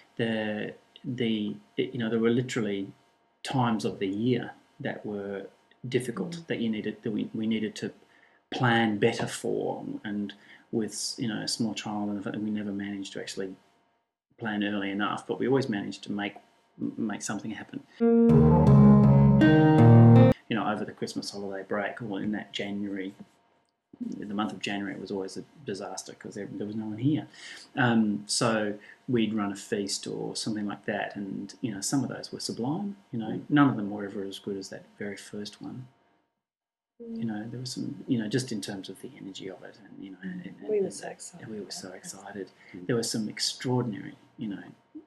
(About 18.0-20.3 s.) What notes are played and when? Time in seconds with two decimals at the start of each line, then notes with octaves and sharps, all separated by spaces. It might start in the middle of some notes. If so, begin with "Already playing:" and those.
Already playing: A#3
18.29 D#2 C#3
18.41 D#3
18.50 F3
18.58 F#3
18.67 C#2 G#3
19.03 C#2 F#3
19.41 D#3 D#4
19.78 A#2
20.16 C4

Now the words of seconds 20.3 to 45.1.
You know, over the Christmas holiday break or in that January, the month of January, it was always a disaster because there, there was no one here. Um, so we'd run a feast or something like that, and you know, some of those were sublime. You know, none of them were ever as good as that very first one. You know, there was some, you know, just in terms of the energy of it, and you know, and, and, We were so excited. we were so excited. There were some extraordinary, you know,